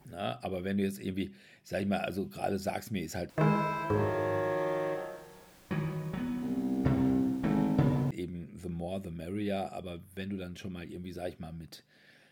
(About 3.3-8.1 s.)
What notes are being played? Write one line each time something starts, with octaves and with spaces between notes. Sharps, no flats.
D#3 G#3 E4 C5
G#2 D#3 F3 F#3
D#3 E3 F#3
F#3 B3
C2
D2 C3
G#1 E3 A3
B1 C#3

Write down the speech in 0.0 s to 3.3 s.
Na, aber wenn du jetzt irgendwie, sag ich mal, also gerade sagst mir, ist halt